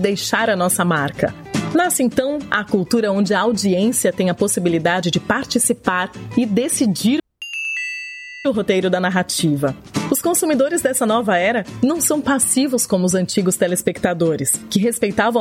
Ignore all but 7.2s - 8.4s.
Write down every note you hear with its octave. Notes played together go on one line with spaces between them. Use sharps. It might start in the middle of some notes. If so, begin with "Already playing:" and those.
F7
E7
E7
B6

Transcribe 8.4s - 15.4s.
o roteiro da narrativa. Os consumidores dessa nova era não são passivos como os antigos telespectadores, que respeitavam